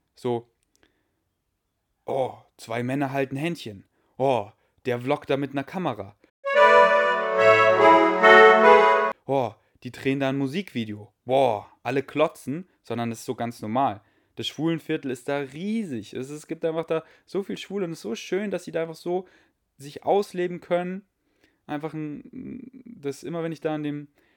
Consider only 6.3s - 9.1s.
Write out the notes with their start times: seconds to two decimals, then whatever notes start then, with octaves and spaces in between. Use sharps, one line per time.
6.45 C#5
6.54 A3 B4 D5
6.83 F#3
7.10 A3
7.38 A2 C#5 E5
7.66 F#3
7.79 E4 G#4
7.93 F#3
8.21 A3 F#4 A4
8.49 A3
8.63 G#4 B4
8.78 F#3